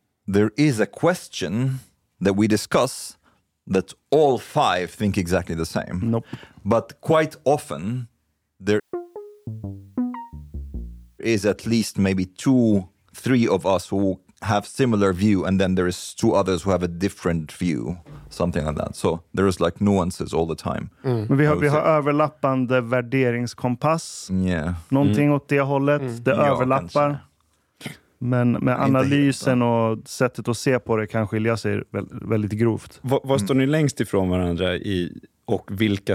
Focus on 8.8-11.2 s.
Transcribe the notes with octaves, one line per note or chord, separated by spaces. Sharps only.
F4
G#4
A2
G2
B3
A#5
D2
C#2
A#1